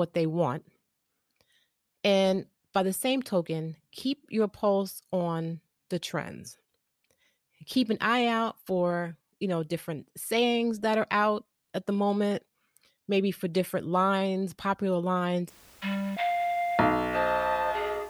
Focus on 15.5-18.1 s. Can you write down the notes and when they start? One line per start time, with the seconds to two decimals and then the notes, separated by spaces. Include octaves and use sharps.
15.82 G3
16.18 F5
16.79 B1
17.13 C5 D#5 A5
17.74 G#4